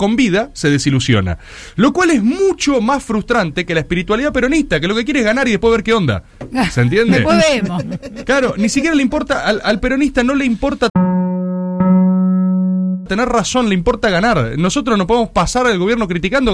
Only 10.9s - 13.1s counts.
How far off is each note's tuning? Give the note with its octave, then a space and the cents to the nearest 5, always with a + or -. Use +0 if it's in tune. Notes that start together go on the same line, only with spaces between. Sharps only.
F#3 -25
F#3 +5